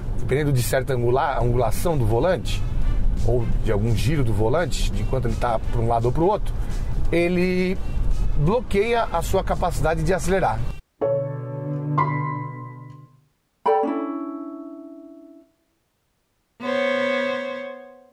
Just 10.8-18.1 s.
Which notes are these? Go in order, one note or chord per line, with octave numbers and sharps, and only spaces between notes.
B2 D3 A4 C#5
B5 C6
A4 D5 G5 B5
C#4 D4 E4
B3 C5 C#5